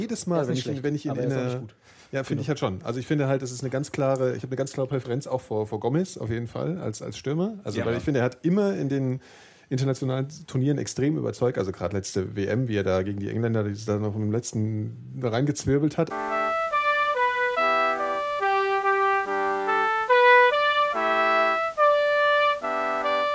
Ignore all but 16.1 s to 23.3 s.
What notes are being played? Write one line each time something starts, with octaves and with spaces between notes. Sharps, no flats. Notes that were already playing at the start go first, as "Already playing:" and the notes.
Already playing: A3 D4 G4
E5
D5
B4
B3 E4 G4 E5
D5
G4
G4
G3 D4 G4
A4
B4
D5
A3 E4 G4 E5
D5
B3 D4 G4 E5
D5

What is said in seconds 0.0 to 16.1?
jedes Mal, wenn ich, ihn- schlecht, wenn ich ihn in. Ja, finde ich halt schon. Also ich finde halt, das ist eine ganz klare, ich habe eine ganz klare Präferenz auch vor, vor Gomez auf jeden Fall als, als Stürmer. Also Ja. weil ich finde, er hat immer in den internationalen Turnieren extrem überzeugt. Also gerade letzte WM, wie er da gegen die Engländer die es da noch im letzten reingezwirbelt hat.